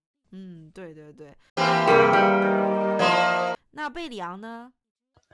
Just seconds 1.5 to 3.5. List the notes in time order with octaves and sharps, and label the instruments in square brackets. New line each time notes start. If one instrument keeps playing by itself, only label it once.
[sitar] E3 C4 G4 [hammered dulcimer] A#3
[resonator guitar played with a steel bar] G2 C3 G3 [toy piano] G#4 A#4
[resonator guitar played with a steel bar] G3 [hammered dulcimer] D#4 F5
[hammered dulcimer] D#3
[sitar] F3 A#3 E4 [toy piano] D5 C6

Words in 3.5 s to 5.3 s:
那贝里昂呢？